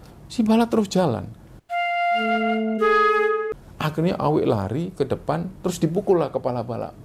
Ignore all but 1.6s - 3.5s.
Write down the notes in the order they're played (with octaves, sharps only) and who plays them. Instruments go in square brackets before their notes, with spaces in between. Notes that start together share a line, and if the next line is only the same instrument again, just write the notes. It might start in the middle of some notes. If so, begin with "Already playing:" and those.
[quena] F5
[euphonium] A3
[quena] G#4 [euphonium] A4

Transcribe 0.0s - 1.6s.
Si bala terus jalan.